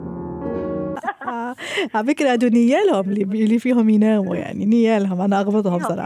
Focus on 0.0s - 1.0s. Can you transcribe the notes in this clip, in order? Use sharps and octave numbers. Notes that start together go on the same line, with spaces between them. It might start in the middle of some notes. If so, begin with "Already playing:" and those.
Already playing: F1 D#2 C#3 F3
F#2 D#3 A#3 C#4